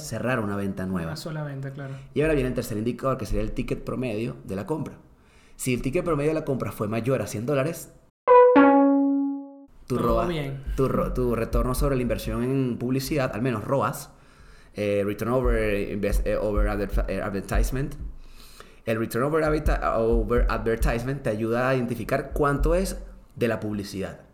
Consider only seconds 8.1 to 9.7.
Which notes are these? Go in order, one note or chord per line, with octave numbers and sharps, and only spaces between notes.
B4
C#4